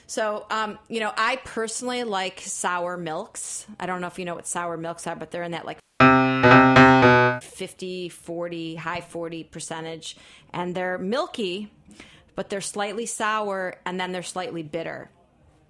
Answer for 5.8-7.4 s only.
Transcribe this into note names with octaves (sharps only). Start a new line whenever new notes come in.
C3
B2
C3
C3
B2